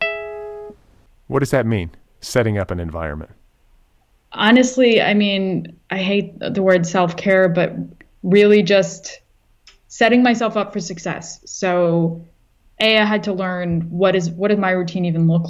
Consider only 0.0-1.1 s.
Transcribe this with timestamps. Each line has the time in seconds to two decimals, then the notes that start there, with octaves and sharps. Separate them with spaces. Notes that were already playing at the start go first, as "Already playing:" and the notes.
0.01 G#4 E5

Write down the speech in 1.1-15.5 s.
What does that mean? Setting up an environment. Honestly, I mean, I hate the word self care, but really just setting myself up for success. So, a I had to learn what is what does my routine even look